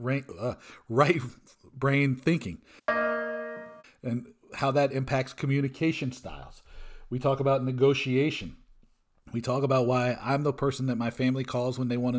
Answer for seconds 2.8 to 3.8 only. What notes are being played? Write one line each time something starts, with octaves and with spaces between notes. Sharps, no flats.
A#3 D#5